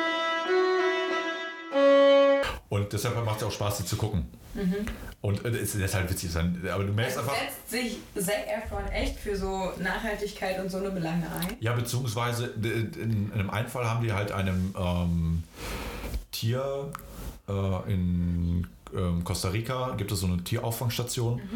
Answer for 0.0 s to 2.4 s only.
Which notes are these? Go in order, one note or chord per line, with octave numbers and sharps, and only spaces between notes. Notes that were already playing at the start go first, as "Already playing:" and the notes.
Already playing: E4
F#4
E4
E4
C#4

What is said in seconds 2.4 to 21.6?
Und deshalb macht es auch Spaß, die zu gucken. Und äh, es ist halt witzig, sein. aber du merkst Also einfach. setzt sich Zac Efron echt für so Nachhaltigkeit und so eine Belange ein? Ja, beziehungsweise in, in einem einen Fall haben die halt einem ähm, Tier äh, in ähm, Costa Rica gibt es so eine Tierauffangstation,